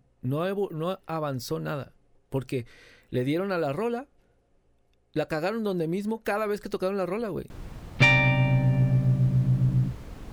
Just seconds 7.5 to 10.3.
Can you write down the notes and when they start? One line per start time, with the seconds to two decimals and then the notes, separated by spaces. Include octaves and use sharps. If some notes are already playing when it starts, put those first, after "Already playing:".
8.00 B1 C3 D5 G5 A#5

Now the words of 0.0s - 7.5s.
no, avanzó nada. Porque le dieron a la rola, la cagaron donde mismo cada vez que tocaron la rola, güey.